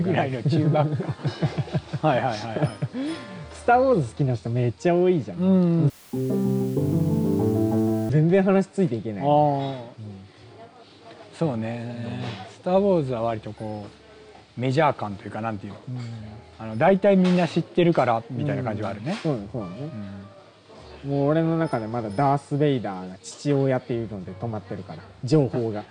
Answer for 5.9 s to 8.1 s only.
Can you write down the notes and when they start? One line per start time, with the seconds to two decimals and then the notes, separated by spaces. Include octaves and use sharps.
6.13 C3
6.30 G3
6.45 C3
6.60 C3
6.77 G1
6.92 E3
7.08 A3
7.24 G2
7.39 A2
7.55 E4
7.71 A2
7.87 E4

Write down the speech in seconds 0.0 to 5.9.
ぐらいの中盤はいはいはいはい。スター・ウォーズ好きな人めっちゃ多いじゃん、うん。